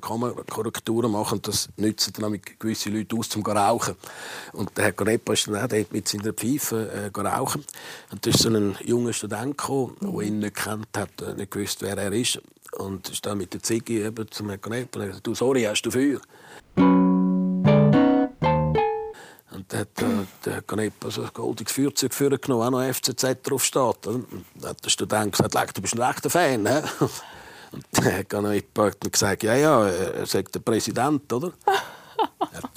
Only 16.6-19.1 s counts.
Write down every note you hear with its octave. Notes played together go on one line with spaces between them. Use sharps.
F#3 C#4 B4
D3 G#3 A4 D5
B3 C#4 D#4
D#2 C5 A5
A4 G#5